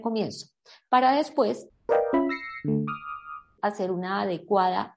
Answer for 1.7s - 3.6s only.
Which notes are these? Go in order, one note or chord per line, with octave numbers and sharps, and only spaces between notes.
A#4 B4 D5 D#5 F5 G5
C#4 F4 E5 B5
E6 A#6 C7 C#7
D3 A3
D6 D#6 F6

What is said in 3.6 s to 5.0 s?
hacer una adecuada